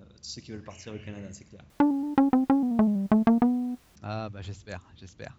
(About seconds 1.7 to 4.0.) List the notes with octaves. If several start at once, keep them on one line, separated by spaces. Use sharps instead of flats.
D4
C#4
D4
C#4
C4
C#4
B3
A#3
A3
G#3
G3
A3
A#3
B3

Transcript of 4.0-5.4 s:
Ah bah j'espère, j'espère.